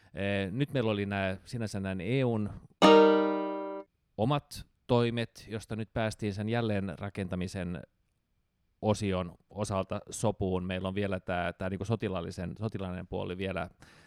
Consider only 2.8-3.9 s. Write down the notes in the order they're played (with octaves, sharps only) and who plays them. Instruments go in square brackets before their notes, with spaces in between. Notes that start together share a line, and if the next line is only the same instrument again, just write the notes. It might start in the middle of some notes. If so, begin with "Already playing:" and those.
[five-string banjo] G3 D#4 A#4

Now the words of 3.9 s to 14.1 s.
omat toimet, josta nyt päästiin sen jälleen rakentamisen osion osalta sopuun. Meillä on vielä tämä, tämä niin sotilaallisen, sotilaallinen puoli vielä,